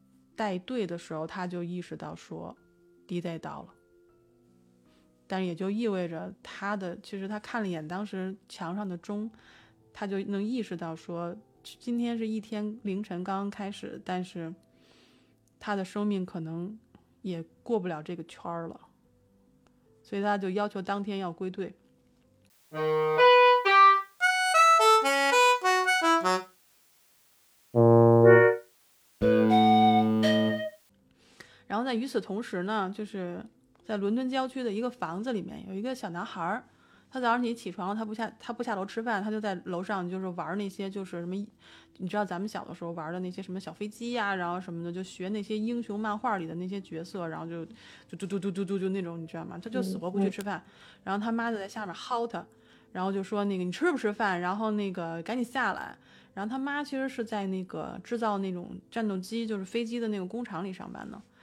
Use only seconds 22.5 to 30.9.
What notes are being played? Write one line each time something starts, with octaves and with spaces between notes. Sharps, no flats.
D#3
B4
G4
F#5
E5
A4
C#4
B4
F#4
F#5
E4
F#3
A#2
F#4 A#4 D5
A2 B4
F#5
D#5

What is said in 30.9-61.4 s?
然后在与此同时呢，就是在伦敦郊区的一个房子里面，有一个小男孩儿。他早上起起床，他不下他不下楼吃饭，他就在楼上就是玩那些就是什么，你知道咱们小的时候玩的那些什么小飞机呀，然后什么的，就学那些英雄漫画里的那些角色，然后就就嘟嘟嘟嘟嘟就那种，你知道吗？他就死活不去吃饭，然后他妈就在下面薅他。然后就说那个你吃不吃饭？然后那个赶紧下来。然后他妈其实是在那个制造那种战斗机，就是飞机的那个工厂里上班的。